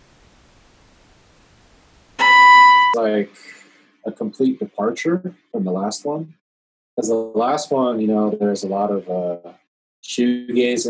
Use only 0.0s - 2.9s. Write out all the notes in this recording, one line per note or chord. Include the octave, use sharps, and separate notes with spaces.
B5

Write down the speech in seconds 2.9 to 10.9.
like a complete departure from the last one. Because the last one, you know, there's a lot of uh, shoegaze